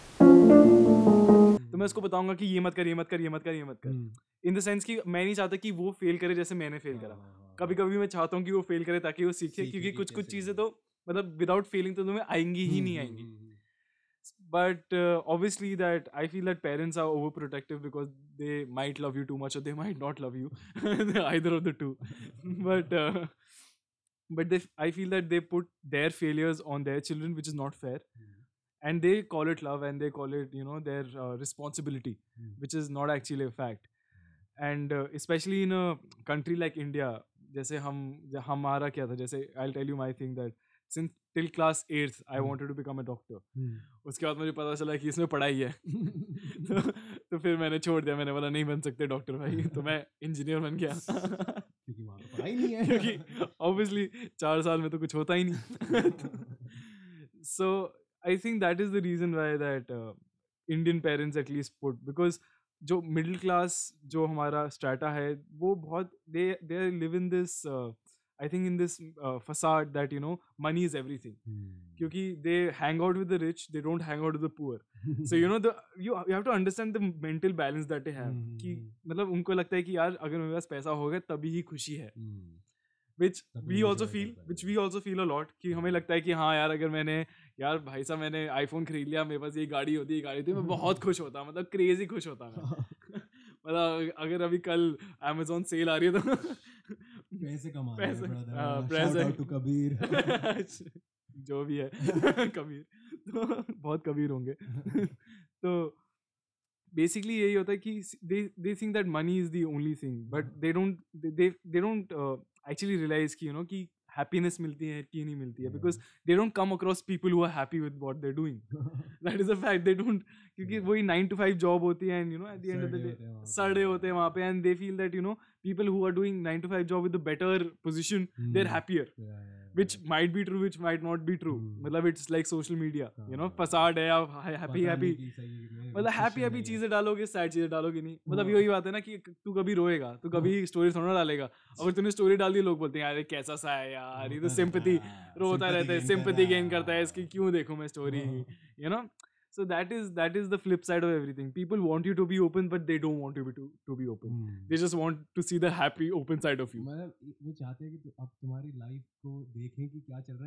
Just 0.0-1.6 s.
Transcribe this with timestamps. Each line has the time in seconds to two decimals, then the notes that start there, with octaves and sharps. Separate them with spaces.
0.20 F3 C#4
0.42 A3
0.50 D4
0.64 A#2
0.86 A3
1.07 G#3
1.28 G#3